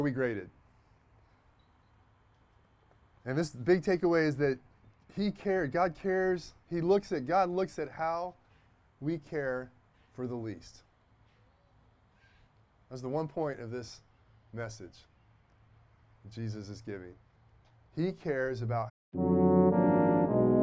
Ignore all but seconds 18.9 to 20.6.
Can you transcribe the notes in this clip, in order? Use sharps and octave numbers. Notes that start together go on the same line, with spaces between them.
F2 D3 F#3
G#1 F#2 F3 A#3 D4
B1 B2 G#3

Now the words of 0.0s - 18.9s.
we graded? And this big takeaway is that he cares, God cares, he looks at, God looks at how we care for the least. That's the one point of this message Jesus is giving. He cares about